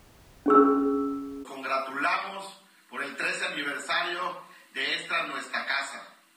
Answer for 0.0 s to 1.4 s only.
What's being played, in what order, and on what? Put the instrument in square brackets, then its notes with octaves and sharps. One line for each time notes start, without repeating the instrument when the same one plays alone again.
[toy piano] C#4 G#4 E6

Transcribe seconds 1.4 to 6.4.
congratulamos por el 13 aniversario de esta nuestra casa,